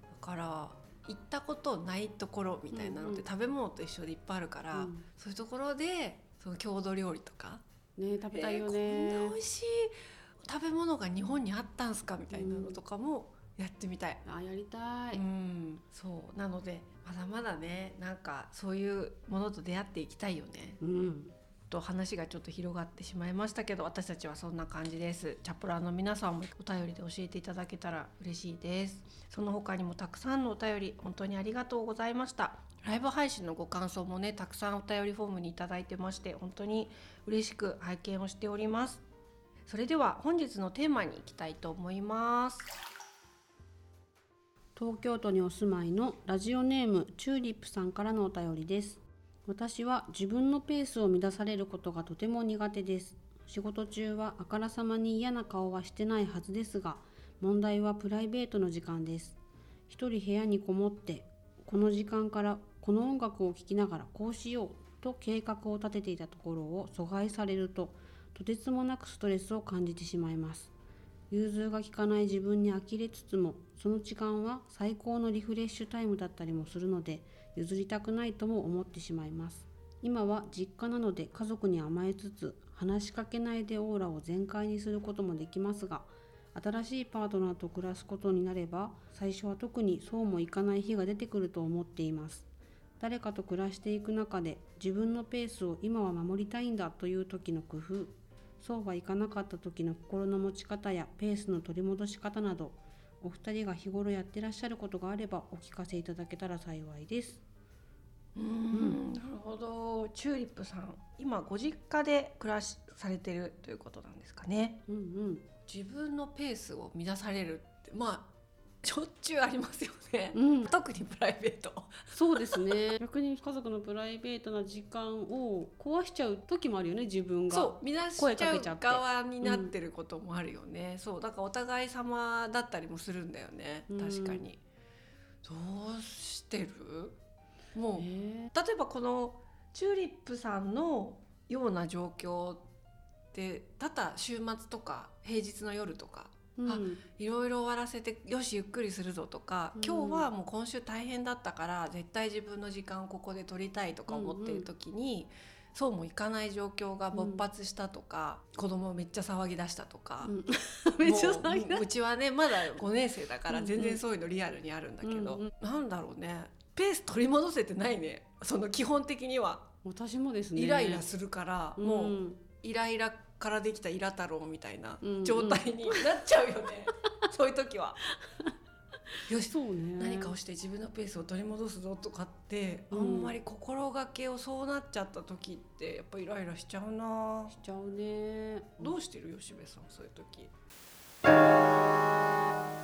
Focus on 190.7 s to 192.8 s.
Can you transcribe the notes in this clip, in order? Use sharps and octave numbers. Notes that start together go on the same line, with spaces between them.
D#3 G3 G#3 F#4 C#5 F5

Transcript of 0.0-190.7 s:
から行ったことないところみたいなのっうんうん。て食べ物と一緒でいっぱいあるから、うん。そういうところでその郷土料理とか？ね食べたいよえーこんねな、美味しい食べ物が日本にあったんすかみたいなのとかもやってみたい。あやりたい、うん、そう。なのでまだまだねなんかそういうものと出会っていきたいよね。うん、と話がちょっと広がってしまいましたけど私たちはそんな感じです。チャプラーの皆さんもお便りで教えていただけたら嬉しいです。その他にもたくさんのお便り本当にありがとうございました。ライブ配信のご感想もねたくさんお便りフォームにいただいてまして本当に嬉しく拝見をしております。それでは本日のテーマに行きたいと思います。東京都にお住まいのラジオネームチューリップさんからのお便りです。私は自分のペースを乱されることがとても苦手です。仕事中はあからさまに嫌な顔はしてないはずですが問題はプライベートの時間です。一人部屋にこもってこの時間からこの音楽を聴きながらこうしようと計画を立てていたところを阻害されるととてつもなくストレスを感じてしまいます。融通が利かない自分に呆れつつもその時間は最高のリフレッシュタイムだったりもするので譲りたくないとも思ってしまいます。今は実家なので家族に甘えつつ話しかけないでオーラを全開にすることもできますが新しいパートナーと暮らすことになれば最初は特にそうもいかない日が出てくると思っています。誰かと暮らしていく中で自分のペースを今は守りたいんだという時の工夫そうはいかなかった時の心の持ち方やペースの取り戻し方などお二人が日頃やってらっしゃることがあればお聞かせいただけたら幸いです。うんなるほどチューリップさん今ご実家で暮らしされてるということなんですかねうんうん。自分のペースを乱されるってまあしょっちゅうありますよね、うん、特にプライベート。そうですね。逆に家族のプライベートな時間を壊しちゃう時もあるよね、自分が。そう乱しちゃう側になってることもあるよね、そうだからお互い様だったりもするんだよね。うん。確かに、どうしてる？もうえ。例えばこのチューリップさんのような状況ってただ週末とか平日の夜とかーあいろいろ終わらせてよしゆっくりするぞとか、うん。今日はもう今週大変だったから絶対自分の時間をここで取りたいとか思ってる時に、そうもいかない状況が勃発したとか、子供めっちゃ騒ぎ出したとか、うん。めっちゃ騒ぎだうちはねまだ5年生だからうんうん。全然そういうのリアルにあるんだけど、うんうん。なんだろうね。ペース取り戻せてないね。その基本的には。私もですね。イライラするから、うん。もうイライラからできたイラ太郎みたいなうん。状態になっちゃうよね、そういう時は。よしそうね。何かをして自分のペースを取り戻すぞとかって、うん。あんまり心がけをそうなっちゃった時ってやっぱイライラしちゃうな。しちゃうね。どうしてる？吉部さんそういう時。